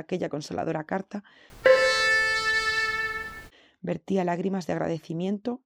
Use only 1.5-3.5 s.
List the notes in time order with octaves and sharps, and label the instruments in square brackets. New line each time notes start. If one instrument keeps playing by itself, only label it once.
[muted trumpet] A4 [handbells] C5 G#6 B6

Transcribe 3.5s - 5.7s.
vertía lágrimas de agradecimiento